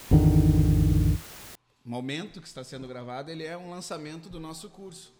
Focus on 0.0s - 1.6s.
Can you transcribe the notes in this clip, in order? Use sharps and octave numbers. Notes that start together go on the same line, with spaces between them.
G#1 E2 D3 D#3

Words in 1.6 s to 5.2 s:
momento que está sendo gravado, ele é um lançamento do nosso curso.